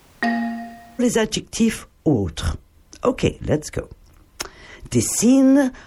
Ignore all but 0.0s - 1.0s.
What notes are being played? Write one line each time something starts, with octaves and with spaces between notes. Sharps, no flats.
A#3 F5 A#6